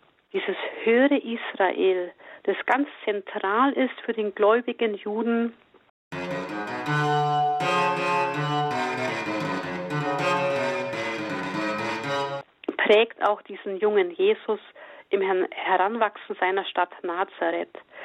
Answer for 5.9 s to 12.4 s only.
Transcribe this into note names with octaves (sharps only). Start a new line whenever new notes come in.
F2
F#2
G#2
B2
D3
C#3 F3
C#3 F3
D3
B2
B2
A2
G#2
F2
F#2
F2
D3
C#3
C#3 F3
C#3
C#3
B2
A2
G#2
F#2
F#2
G#2
A2
C#3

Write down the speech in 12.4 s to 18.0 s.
prägt auch diesen jungen Jesus im Heranwachsen seiner Stadt Nazareth.